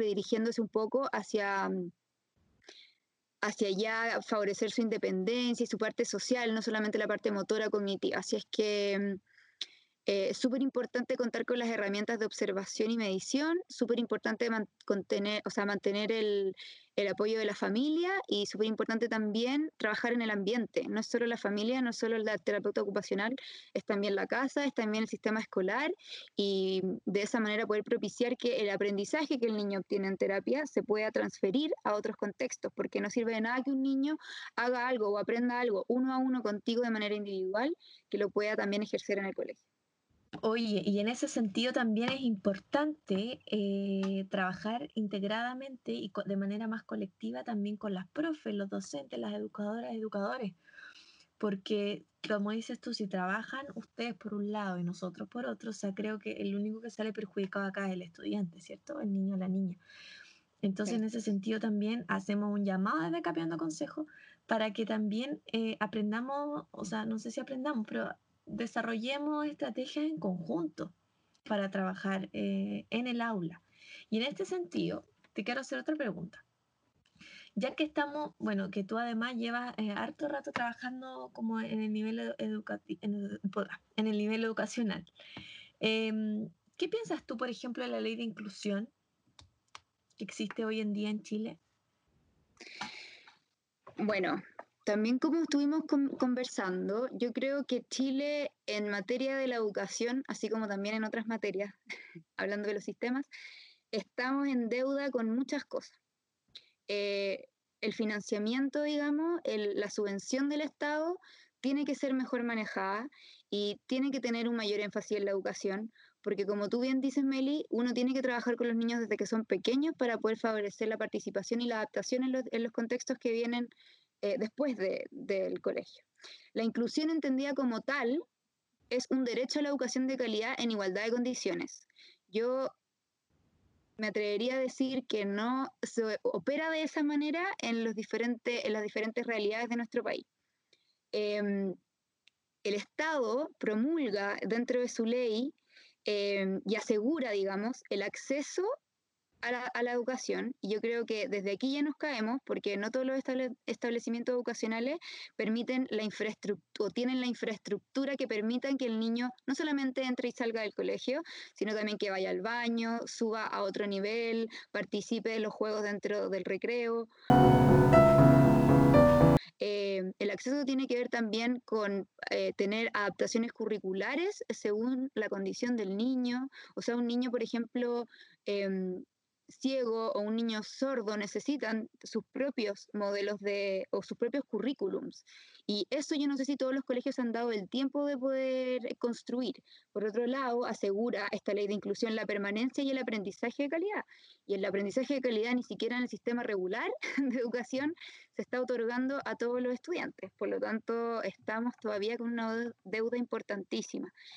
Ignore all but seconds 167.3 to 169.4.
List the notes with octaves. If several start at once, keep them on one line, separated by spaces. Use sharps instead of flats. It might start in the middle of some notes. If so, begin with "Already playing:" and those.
Already playing: D2 C#3 F#3 B3 F#5
E1
D2 C#3 F#3 B3
C#2 E5
C#3 E3 B3
C#2
C#3 E3 B3
E2 D5
C#3 E3